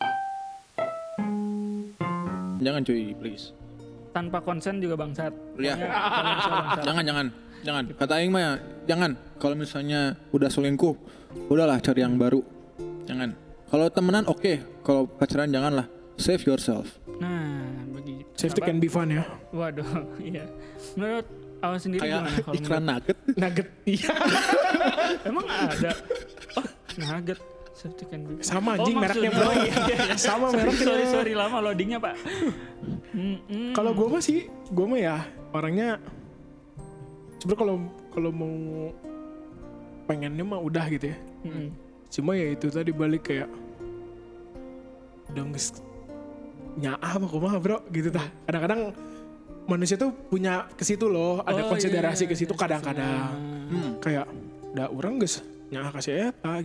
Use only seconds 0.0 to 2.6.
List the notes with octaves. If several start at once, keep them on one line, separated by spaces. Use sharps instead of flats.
G5
E5
G#3
F3
F#2